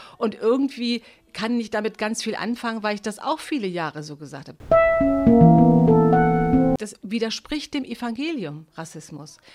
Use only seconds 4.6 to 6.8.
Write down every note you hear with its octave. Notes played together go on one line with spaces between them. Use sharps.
E5
C#4
A#3
E3
B3
A4
F#5
C4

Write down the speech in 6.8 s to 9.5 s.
Das widerspricht dem Evangelium, Rassismus.